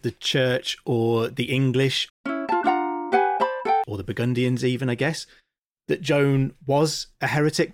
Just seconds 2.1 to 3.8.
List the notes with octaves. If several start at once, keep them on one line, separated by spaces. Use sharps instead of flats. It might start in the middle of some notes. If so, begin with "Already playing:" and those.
C#4 E4
F4 A5
D4 F4 F#5 A#5
G4 B4 F#5 G#5
C5 D5 A5 B5
A4 F#5 G5